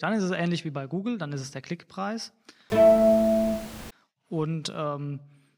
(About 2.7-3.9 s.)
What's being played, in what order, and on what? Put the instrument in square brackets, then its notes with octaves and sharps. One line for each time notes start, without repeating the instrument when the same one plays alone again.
[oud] A3 E4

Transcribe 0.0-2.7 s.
Dann ist es ähnlich wie bei Google, dann ist es der Klickpreis.